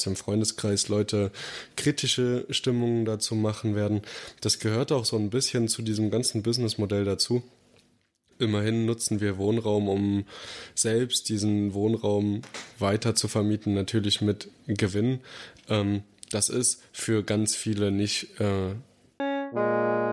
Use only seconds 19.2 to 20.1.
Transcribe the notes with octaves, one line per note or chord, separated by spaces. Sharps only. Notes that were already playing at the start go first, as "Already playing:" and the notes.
Already playing: C#4
A#2 G#3